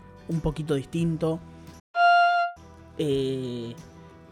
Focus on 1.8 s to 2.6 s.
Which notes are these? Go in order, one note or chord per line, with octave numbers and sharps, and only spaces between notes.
F5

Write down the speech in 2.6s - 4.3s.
Eh,